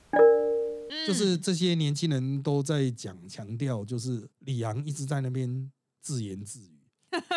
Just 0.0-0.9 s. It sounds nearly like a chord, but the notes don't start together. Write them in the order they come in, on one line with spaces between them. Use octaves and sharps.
D4 D5 A#4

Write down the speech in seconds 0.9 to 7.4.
就是这些年轻人都在讲强调，就是李昂一直在那边自言自语，